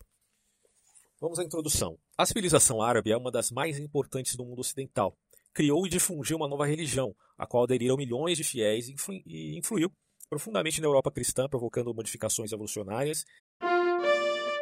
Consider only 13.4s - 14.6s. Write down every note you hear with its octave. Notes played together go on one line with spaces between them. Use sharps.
F4
D5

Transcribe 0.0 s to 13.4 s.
Vamos à introdução. A civilização árabe é uma das mais importantes do mundo ocidental. Criou e difundiu uma nova religião, a qual aderiram milhões de fiéis e influiu profundamente na Europa cristã, provocando modificações evolucionárias